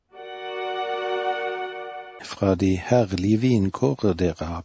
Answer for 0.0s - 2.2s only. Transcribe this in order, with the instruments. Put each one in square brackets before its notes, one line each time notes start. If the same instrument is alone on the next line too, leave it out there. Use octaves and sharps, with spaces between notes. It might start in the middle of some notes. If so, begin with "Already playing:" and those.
[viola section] F#4 A#4 D5 F#5